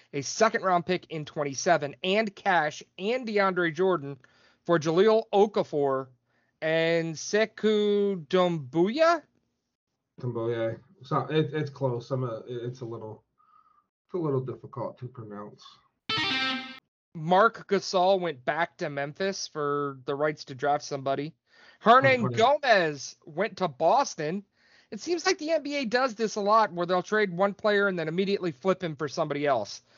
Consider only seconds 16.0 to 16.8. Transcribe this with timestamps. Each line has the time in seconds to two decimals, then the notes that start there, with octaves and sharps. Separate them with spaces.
16.10 A4
16.17 D#4
16.24 G4
16.31 C4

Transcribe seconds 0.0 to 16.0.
a second round pick in 27, and cash and DeAndre Jordan for Jahlil Okafor and Sekou Doumbouya. Yeah. So it, it's close. Some uh, it's a little, it's a little difficult to pronounce.